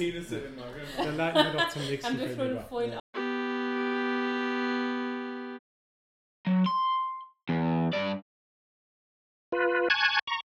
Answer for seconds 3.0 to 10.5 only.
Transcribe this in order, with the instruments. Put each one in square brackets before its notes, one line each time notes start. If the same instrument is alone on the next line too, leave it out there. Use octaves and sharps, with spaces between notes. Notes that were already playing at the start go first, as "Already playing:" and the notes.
[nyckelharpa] B3 G4
[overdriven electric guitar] F#3
C6
E2
G2 D5
[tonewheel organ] F4 B4
G#5 A5 C#6 F#6 G#6
A#5 C#6